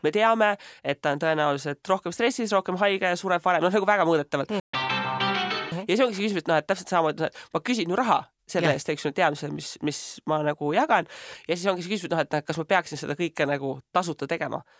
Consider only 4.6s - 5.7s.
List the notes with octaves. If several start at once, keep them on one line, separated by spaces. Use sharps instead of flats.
C3 G4
G3 C4 A4
C3
G3 C4 G4
A3 F#4
D#4 F#4 A4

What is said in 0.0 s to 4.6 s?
me teame, et ta on tõenäoliselt rohkem stressis, rohkem haige, sureb varem, noh nagu väga mõõdetavalt mm.